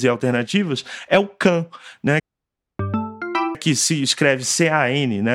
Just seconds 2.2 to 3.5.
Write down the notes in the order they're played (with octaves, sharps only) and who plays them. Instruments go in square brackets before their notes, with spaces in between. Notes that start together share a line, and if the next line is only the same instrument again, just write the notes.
[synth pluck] G2
A3
F4
E4 G5 B5 D6 D7 E7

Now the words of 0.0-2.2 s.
e alternativas, é o Can, né?